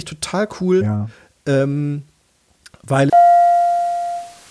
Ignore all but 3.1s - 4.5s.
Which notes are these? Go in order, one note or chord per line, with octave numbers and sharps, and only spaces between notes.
F5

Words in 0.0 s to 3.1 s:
total cool, ähm, weil